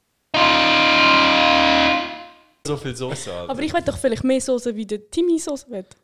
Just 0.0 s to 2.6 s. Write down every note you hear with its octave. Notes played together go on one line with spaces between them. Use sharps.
D#4 F4